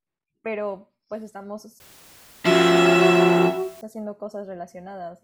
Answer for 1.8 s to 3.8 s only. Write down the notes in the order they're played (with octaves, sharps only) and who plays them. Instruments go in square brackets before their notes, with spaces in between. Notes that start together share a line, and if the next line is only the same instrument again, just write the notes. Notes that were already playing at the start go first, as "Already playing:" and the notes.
[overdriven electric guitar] F3 C#4 [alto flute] F#4 [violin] E5